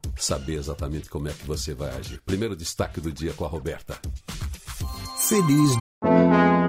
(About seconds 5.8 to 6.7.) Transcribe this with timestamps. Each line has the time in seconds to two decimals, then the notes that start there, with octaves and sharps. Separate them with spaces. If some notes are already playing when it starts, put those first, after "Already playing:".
6.03 F2 F3 A3 B3
6.31 G#3